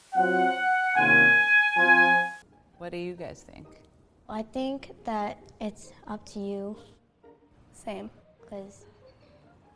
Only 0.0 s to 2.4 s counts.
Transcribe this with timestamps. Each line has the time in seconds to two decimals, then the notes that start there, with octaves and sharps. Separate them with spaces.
0.14 F#3 C4 F4 F#5
0.95 C3 D#3 A#3 C#4 F4 G#5
1.76 F3 C4 F4 G#5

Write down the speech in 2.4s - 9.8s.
What do you guys think? I think that it's up to you. Same. Because